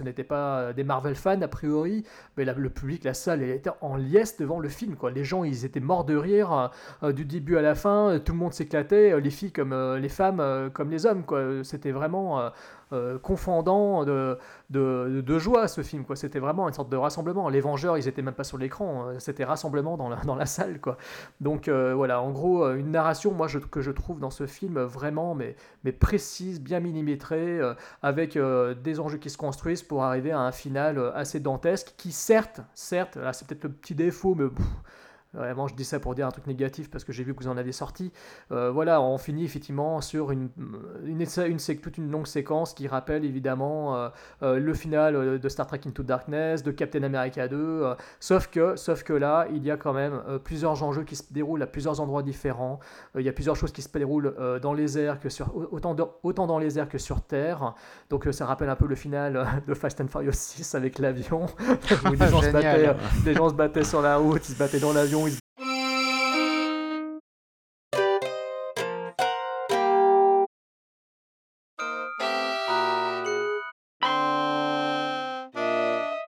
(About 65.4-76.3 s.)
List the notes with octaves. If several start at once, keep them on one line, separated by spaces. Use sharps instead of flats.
C4 E6 D7
D#4
G4 B4 D5
C5 D#5
F3 G3 A#3
A#4 C5 F#5
G3 A#3 G4
A#3 D#4 C5 D#6 F6 D7
A3 B3 C4 G4 E5
A#2 F#4 A#5 B5 D#6 F#6
G#4 F#6 C#7 F#7
D3 C4 B5 C6
A#2 D4 D#5 E5